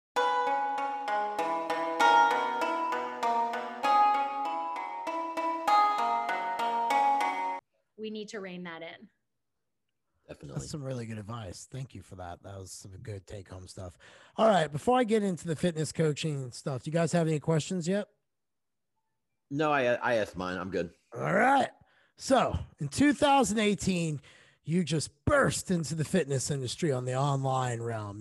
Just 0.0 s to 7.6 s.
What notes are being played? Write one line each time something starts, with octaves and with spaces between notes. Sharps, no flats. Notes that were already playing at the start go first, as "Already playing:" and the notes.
C#4 B4
C#4
C#4
G#3
E3
E3
C#4 A#4
B2
E4
B2
A#3
B2
C#4 G#4
C#4
E4
F#3
E4
E4
C#4 G#4
A#3
F#3
A#3
C#4
F#3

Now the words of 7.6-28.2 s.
We need to rein that in. Definitely. That's some really good advice. Thank you for that. That was some good take home stuff. All right. Before I get into the fitness coaching stuff, do you guys have any questions yet? No, I, I asked mine. I'm good. All right. So in 2018, you just burst into the fitness industry on the online realm.